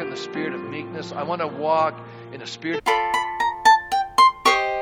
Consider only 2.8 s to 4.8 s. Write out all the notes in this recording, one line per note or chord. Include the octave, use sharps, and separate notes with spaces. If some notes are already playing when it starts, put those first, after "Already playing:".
F4 A4 D5 B5
B5
A#5
A5
G5
C6
G4 C5 D#5 C#6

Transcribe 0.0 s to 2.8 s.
in the spirit of meekness. I want to walk in a spirit